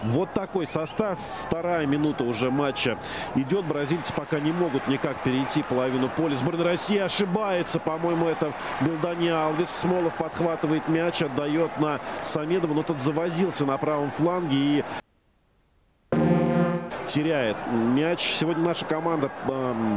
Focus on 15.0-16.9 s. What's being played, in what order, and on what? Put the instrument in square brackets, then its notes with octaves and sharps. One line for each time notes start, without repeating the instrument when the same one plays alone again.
[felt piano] D#2 [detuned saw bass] F3